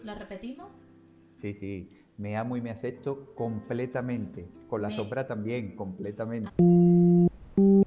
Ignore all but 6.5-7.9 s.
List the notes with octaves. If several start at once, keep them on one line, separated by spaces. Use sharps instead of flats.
F3
G3